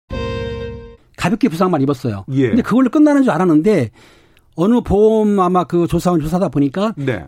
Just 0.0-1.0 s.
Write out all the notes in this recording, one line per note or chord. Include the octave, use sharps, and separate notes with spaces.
G1 C#2 A#2 A#4 C5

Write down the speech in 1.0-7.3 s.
가볍게 부상만 입었어요. 예. 근데 그걸로 끝나는 줄 알았는데 어느 보험 아마 그 조사원 조사다 보니까 네.